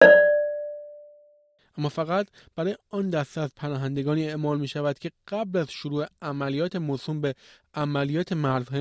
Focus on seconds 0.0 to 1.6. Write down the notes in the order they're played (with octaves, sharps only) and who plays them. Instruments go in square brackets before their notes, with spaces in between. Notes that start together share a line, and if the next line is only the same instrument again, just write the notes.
[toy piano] D5